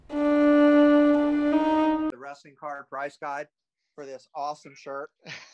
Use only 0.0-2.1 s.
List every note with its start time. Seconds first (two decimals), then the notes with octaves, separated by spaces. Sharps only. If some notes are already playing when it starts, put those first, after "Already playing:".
0.14 D4
1.18 D4
1.52 D#4